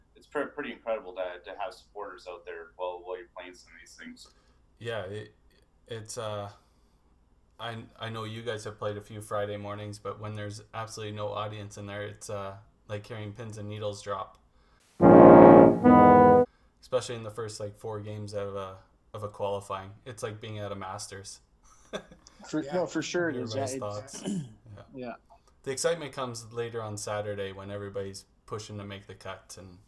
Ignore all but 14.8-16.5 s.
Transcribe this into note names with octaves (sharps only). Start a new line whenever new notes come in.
A#1 G#2 D#3 F3 C#4
E2 G#2 D#3 B3